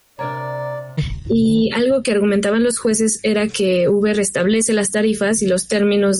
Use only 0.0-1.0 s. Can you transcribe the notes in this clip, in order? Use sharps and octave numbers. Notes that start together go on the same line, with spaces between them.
C3 D4 A#4 C#5 D5 A#5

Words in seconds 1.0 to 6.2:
Y algo que argumentaban los jueces era que Uber restablece las tarifas y los términos